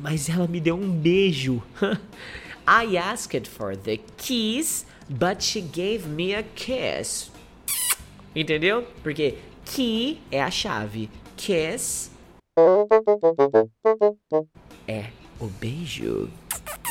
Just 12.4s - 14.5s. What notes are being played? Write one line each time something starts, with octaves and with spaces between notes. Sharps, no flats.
E3
F#3
G#3
A3
G#3
E3
C#3
A2
A3
G#3
D#3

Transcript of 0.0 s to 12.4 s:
mas ela me deu um beijo. I asked for the keys, but she gave me a kiss. Entendeu? Porque key é a chave, kiss